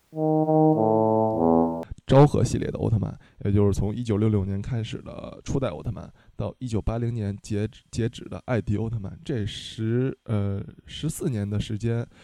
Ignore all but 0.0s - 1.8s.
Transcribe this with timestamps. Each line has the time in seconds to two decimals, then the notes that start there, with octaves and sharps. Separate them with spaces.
0.15 D#3
0.45 D#3
0.76 A2
1.35 E2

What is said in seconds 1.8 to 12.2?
昭和系列的奥特曼，也就是从一九六六年开始的初代奥特曼到一九八零年截止截止的艾迪奥特曼，这十呃十四年的时间